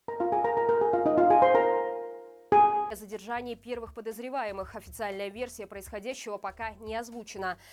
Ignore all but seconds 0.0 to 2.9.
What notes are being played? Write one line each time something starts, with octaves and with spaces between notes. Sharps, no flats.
A#4 A#5
F4 F5
G#4 G#5
A#4 A#5
A#4 A#5
A#4 A#5
G#4 G#5
F4 F5
D#4 D#5
F4 F5
G#4 G#5
C5 C6
A#4 A#5
G#4 G#5